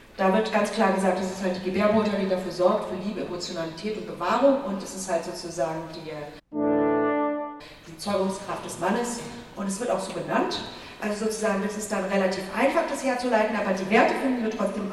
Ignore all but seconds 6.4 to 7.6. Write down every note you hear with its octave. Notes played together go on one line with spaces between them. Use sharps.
A2 E3 A3 D4